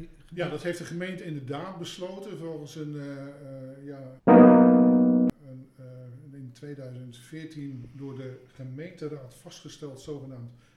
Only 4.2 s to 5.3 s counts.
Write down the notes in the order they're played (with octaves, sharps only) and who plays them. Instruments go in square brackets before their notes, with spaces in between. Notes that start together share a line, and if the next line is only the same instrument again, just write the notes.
[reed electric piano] F#3 A#3 B3 D#4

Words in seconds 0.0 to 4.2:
Ja, dat heeft de gemeente inderdaad besloten volgens een, uh, uh, ja,